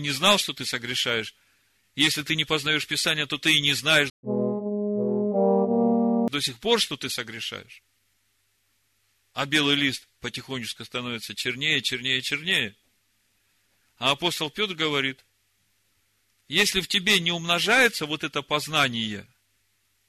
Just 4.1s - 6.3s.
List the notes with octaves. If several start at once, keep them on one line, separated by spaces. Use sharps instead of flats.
B2 G#3
G#3
B2
G3 A#3
B2 G3 A#3